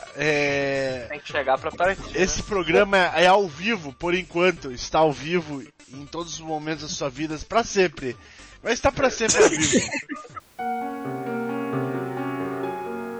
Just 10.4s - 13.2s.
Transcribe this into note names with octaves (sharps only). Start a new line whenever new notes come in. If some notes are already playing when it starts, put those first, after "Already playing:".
A#3 F#5
C#4
C3
A#3
C#4
C3
F#3
C#4
F#2
F#3 G#5
A#3